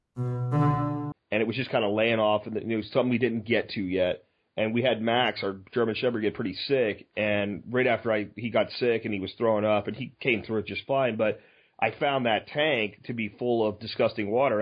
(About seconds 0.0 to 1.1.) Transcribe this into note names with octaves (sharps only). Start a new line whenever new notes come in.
B2
D3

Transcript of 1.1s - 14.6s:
and it was just kind of laying off, and it was something we didn't get to yet. And we had Max, our German Shepherd, get pretty sick, and right after I he got sick and he was throwing up, and he came through it just fine. But I found that tank to be full of disgusting water.